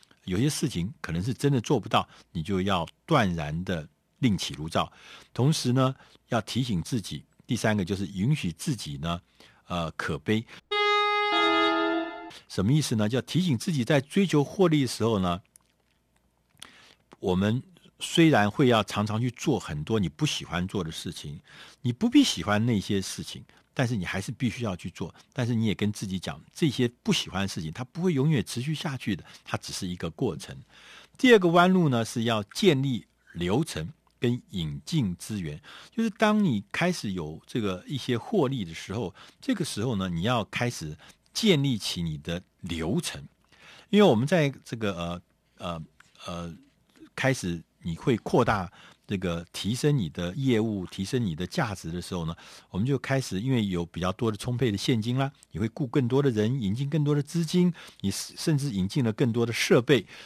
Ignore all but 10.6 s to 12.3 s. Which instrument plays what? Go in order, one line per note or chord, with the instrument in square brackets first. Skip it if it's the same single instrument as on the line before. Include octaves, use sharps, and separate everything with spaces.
[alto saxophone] G#4
[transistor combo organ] E4 F5 A5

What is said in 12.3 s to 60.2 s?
什么意思呢？叫提醒自己在追求获利的时候呢，我们虽然会要常常去做很多你不喜欢做的事情，你不必喜欢那些事情。但是你还是必须要去做，但是你也跟自己讲，这些不喜欢的事情，它不会永远持续下去的，它只是一个过程。第二个弯路呢，是要建立流程跟引进资源，就是当你开始有这个一些获利的时候，这个时候呢，你要开始建立起你的流程，因为我们在这个呃呃呃开始你会扩大。这个提升你的业务、提升你的价值的时候呢，我们就开始，因为有比较多的充沛的现金啦，你会雇更多的人，引进更多的资金，你甚至引进了更多的设备